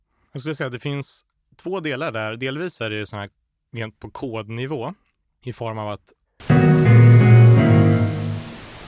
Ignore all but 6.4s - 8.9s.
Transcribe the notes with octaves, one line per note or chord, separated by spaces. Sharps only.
D#3 F#3 B3 F#4
A#2 G#3 B3 F#4
A#2 G#3 C#4 F#4
G#2 D#3 A#3 E4